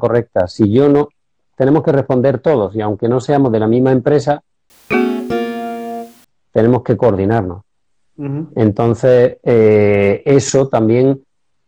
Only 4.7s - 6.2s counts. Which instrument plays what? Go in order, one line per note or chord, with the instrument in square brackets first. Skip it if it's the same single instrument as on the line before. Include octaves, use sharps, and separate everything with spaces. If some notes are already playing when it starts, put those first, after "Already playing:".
[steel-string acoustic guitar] A3 C#4 [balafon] B3 F#4 G#4
[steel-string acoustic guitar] A#3 F4